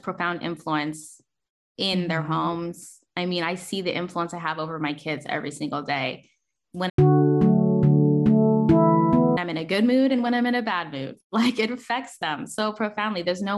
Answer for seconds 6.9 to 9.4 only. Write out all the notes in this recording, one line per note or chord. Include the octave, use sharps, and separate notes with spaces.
D3 F#4
F#3 A3
D3
A3
E3 E4
B3